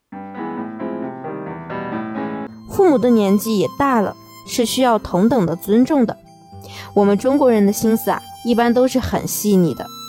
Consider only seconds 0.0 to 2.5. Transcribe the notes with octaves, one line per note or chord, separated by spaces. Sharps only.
G2
E3 G#3 B3
A2
F3 G#3 C4 E4
C3
D#3 G3
E2
B2 G3
A2
E3 G#3 C#4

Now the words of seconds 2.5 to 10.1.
父母的年纪也大了，是需要同等的尊重的。我们中国人的心思啊，一般都是很细腻的。